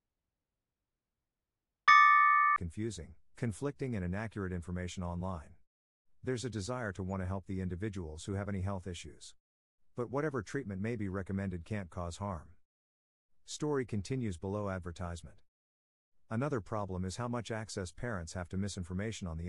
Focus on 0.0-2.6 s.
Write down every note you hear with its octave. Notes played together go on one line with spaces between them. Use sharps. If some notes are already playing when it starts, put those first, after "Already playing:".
D6 D#6 A6 A#6 C#7